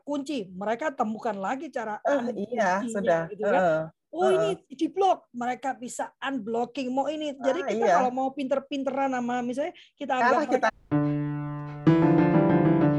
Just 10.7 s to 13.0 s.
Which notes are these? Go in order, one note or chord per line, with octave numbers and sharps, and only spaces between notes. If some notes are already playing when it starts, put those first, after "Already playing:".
D3
E3
D3 F3
D3 F3
E3 G3
D3 F3
E3
D3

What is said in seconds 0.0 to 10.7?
Kunci. Mereka temukan lagi cara uh, iya, sudah. Gitu kan? Uh. Oh uh. ini di blok, mereka bisa unblocking. Mau ini, jadi ah, kita iya. kalau mau pinter-pinteran sama misalnya kita anggap kita.